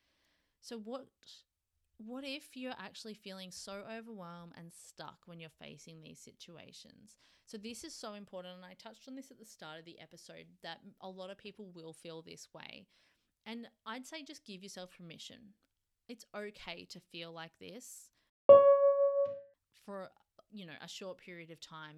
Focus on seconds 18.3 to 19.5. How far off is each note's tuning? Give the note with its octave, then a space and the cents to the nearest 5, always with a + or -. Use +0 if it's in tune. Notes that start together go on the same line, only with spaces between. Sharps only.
C#5 +15